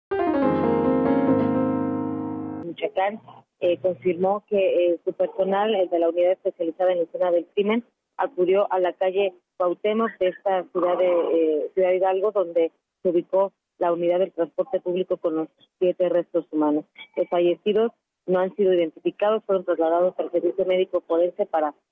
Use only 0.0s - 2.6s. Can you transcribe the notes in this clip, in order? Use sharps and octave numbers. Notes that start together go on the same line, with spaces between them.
G4
F4
D#4
C#4
F2 D#3 G#3 C4
A#3
C4
A#3 C#4
G#2 D#3 A#3 C4
A#3
C4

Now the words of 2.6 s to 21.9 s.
Michoacán eh, confirmó que eh, su personal, el de la unidad especializada en la escena del crimen, acudió a la calle Cuauhtémoc de esta ciudad de eh, Ciudad Hidalgo, donde se ubicó la unidad del transporte público con los siete restos humanos. Los fallecidos no han sido identificados, fueron trasladados al servicio médico forense para